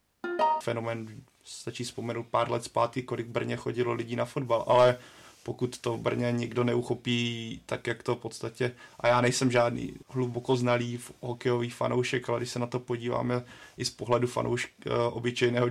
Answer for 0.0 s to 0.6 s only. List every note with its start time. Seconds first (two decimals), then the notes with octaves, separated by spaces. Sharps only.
0.24 F4
0.39 D#5 A#5